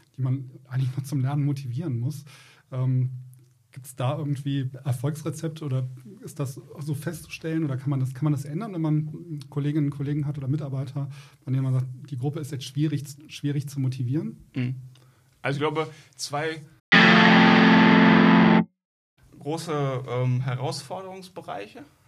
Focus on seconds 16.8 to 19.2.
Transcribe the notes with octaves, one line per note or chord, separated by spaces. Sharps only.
F2 A2